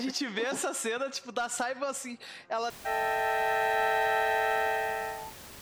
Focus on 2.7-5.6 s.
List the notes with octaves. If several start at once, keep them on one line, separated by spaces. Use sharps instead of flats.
A4 D#5 E5 G5 A5